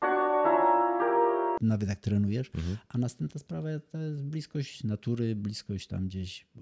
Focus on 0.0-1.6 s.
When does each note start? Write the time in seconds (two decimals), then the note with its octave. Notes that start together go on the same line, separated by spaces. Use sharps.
0.02 D4 F#4 C#5 F#5
0.44 C#4 E4 F4 A#5
1.00 G4 A#4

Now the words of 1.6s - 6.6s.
nawet jak trenujesz. A następna sprawa to jest bliskość natury, bliskość tam gdzieś.